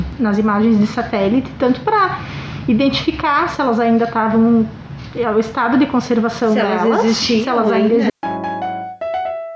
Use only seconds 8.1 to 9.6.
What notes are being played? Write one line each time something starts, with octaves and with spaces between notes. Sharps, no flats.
G#2 F#3 C#4 E4 G#5
G#5
F#5
E5
F#5
E5